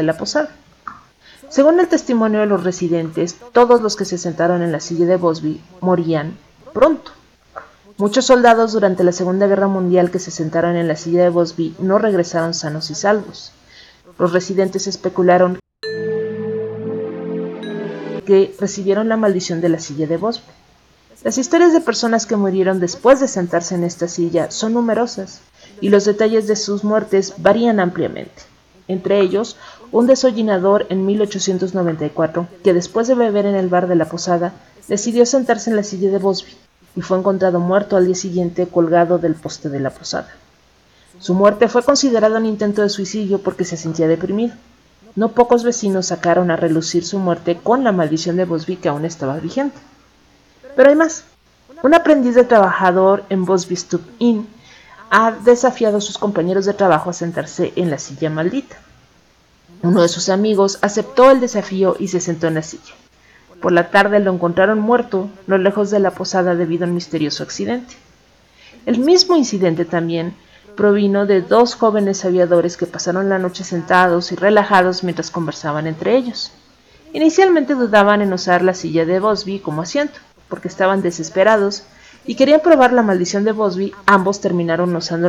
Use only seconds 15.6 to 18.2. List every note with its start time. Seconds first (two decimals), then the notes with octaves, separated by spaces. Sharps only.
15.83 A2 E3 G#3 A4
16.73 F3 A3 C4 D#4
17.63 E3 A3 D4 G4 G#4 B4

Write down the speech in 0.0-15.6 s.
de la posada. Según el testimonio de los residentes, todos los que se sentaron en la silla de Bosby morían pronto. Muchos soldados durante la Segunda Guerra Mundial que se sentaron en la silla de Bosby no regresaron sanos y salvos. Los residentes especularon